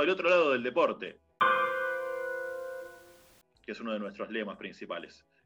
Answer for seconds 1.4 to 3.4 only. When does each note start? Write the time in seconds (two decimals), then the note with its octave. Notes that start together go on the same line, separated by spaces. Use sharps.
1.41 F4 B4 C5 C6 D6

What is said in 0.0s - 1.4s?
El otro lado del deporte,